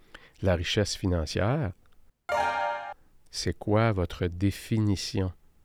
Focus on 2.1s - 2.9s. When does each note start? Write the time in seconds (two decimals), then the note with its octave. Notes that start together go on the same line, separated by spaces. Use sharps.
2.29 F5
2.32 D5
2.34 A#5
2.37 G#5
2.40 G5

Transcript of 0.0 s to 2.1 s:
La richesse financière,